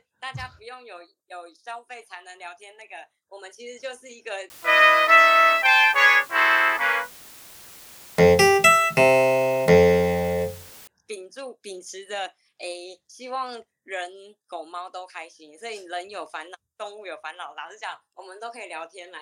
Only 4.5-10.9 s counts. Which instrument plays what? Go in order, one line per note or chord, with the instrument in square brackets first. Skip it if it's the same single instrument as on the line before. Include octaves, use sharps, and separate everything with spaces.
[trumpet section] D4 E4 B4 D#5
C#4 D#4 A4 E5
C5 G5 A5
D4 G#4 B4 C#5
C4 E4 F#4 G#4 A4 C5
A#3 C#4 B4
[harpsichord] F2
G4
E5
C3
F2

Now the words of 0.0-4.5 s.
大家不用有有消费才能聊天，那个我们其实就是一个